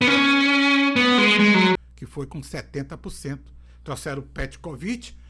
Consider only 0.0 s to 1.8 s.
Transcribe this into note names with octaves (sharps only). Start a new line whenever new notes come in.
B3
C#4
B3
G#3
G#3
F#3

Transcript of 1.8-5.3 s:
Que foi com 70%. Trouxeram o Petkovic.